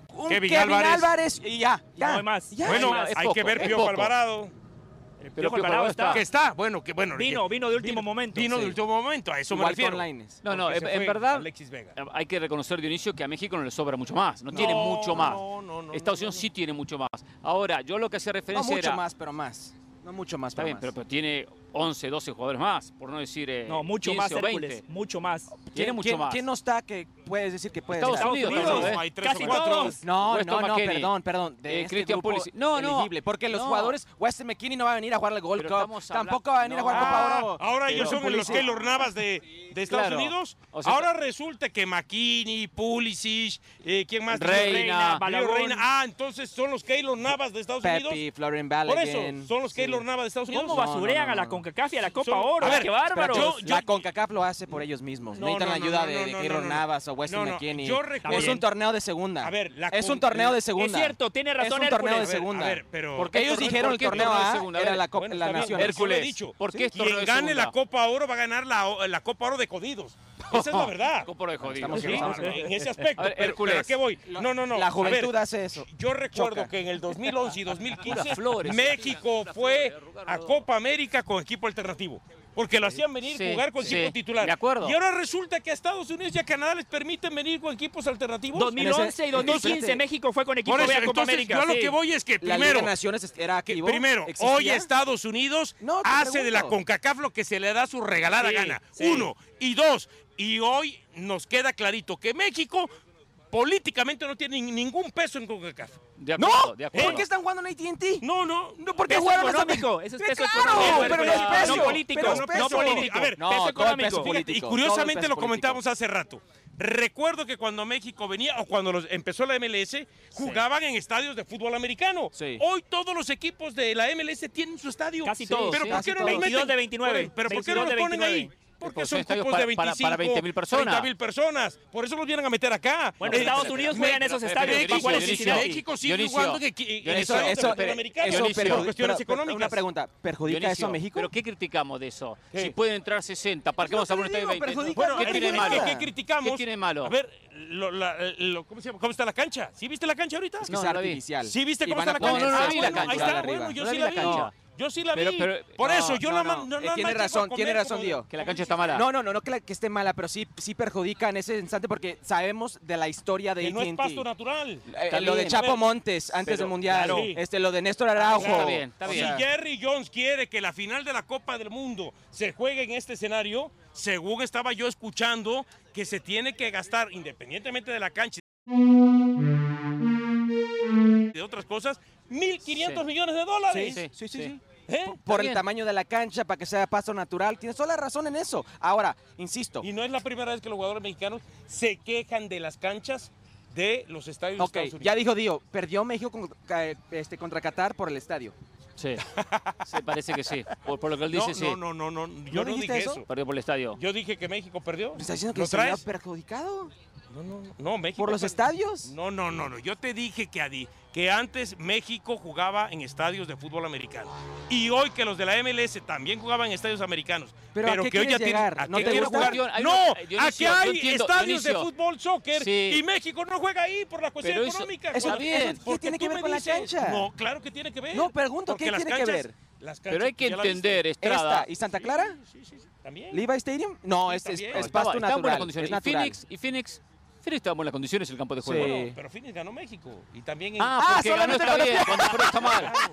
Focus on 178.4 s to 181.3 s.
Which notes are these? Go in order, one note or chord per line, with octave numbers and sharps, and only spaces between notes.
B3
D3
A#3
A#4
A3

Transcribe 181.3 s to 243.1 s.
y de otras cosas, 1.500 Sí. millones de dólares. Sí, sí, sí, sí. sí. ¿Eh? Por el tamaño de la cancha, para que sea pasto natural. Tienes toda la razón en eso. Ahora, insisto. Y no es la primera vez que los jugadores mexicanos se quejan de las canchas de los estadios Ok, de Estados Unidos. ya dijo Dio, perdió México con- este, contra Qatar por el estadio. Sí, sí, parece que sí. Por, por lo que él dice, no, sí. no, no, no, no, yo no, dijiste dije eso? eso. Perdió por el estadio. Yo dije que México perdió. ¿Me estás diciendo que ¿Lo se había traes? perjudicado? No, no, no, México. ¿Por los per- estadios? No, no, no, no. Yo te dije que, Adi, que antes México jugaba en estadios de fútbol americano. Y hoy que los de la MLS también jugaban en estadios americanos. Pero ¿a qué que hoy ya llegar? tienen- ¿a ¿No qué te gusta? jugar? Hay No, una- aquí yo hay entiendo, estadios Dionisio. de fútbol, soccer. Sí. Y México no juega ahí por la cuestión Pero eso- económica. eso- Cuando- bien. ¿qué porque tiene que ver con la dices- cancha? No, claro que tiene que ver. No, pregunto, Porque ¿qué tiene que canchas- ver? las Pero hay canchas, que ¿ya la entender, Estrada. ¿Esta y Santa Clara? Sí, sí, sí, también. ¿Levi Stadium? No, Sí, es, es, es pasto estaba en buenas natural. condiciones. Es Y natural. Phoenix, y Phoenix, Phoenix estaba en buenas condiciones el campo de juego. Sí. Bueno, pero Phoenix ganó México. Y también en- Ah, Ah, porque ganó está cuando bien, cuando está mal.